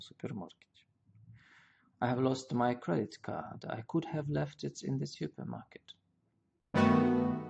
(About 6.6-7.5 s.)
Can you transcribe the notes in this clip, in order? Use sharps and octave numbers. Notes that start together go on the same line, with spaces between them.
G2 D#3 A3 B3 F#4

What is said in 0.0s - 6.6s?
супермаркете. I have lost my credit card. I could have left it in the supermarket.